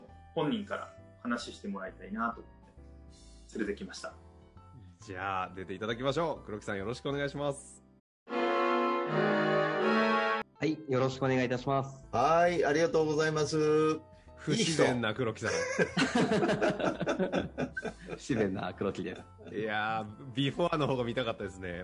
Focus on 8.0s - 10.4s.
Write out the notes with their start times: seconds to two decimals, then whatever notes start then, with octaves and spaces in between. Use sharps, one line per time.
8.30 B3 C#4 F4 A4
9.07 D#3 G#3 F#4 G#4 D5
9.80 A3 A#4 C#5 E5 G#5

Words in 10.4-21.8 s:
はい、よろしくお願いいたします。はい。ありがとうございます。不自然な黒木さん不自然な黒木です。いやー、ビフォアの方が見たかったですね。